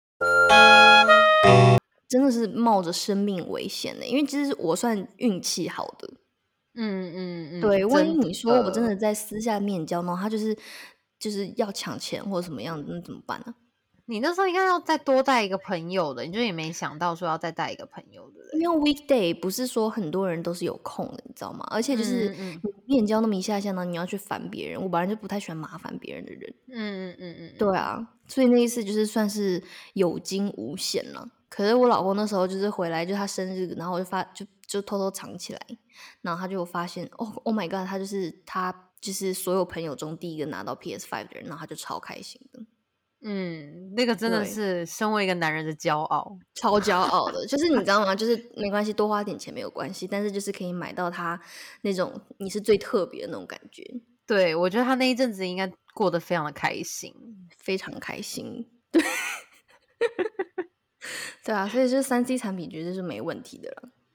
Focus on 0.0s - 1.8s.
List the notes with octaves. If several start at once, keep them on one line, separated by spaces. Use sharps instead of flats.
F2 F6
A3 G#5
D#5
G2 B2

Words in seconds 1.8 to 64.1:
真的是冒着生命危险的，因为其实我算运气好的。嗯嗯嗯，对，万一你说我真的在私下面交，然后他就是就是要抢钱或者什么样子，那怎么办呢？你那时候应该要再多带一个朋友的，你就也没想到说要再带一个朋友的。因为 weekday 不是说很多人都是有空的，你知道吗？而且就是面交那么一下下呢，你要去烦别人，我本来就不太喜欢麻烦别人的人。嗯嗯嗯嗯，对啊，所以那一次就是算是有惊无险了。可是我老公那时候就是回来，就他生日，然后我就发就就偷偷藏起来，然后他就发现，哦，Oh my god，他就是他就是所有朋友中第一个拿到 PS Five 的人，然后他就超开心的，嗯，那个真的是身为一个男人的骄傲。超骄傲的。就是你知道吗？就是没关系，多花点钱没有关系，但是就是可以买到他那种你是最特别的那种感觉，对，我觉得他那一阵子应该过得非常的开心。非常开心。对，对啊，所以就是三 C 产品绝对是没问题的了。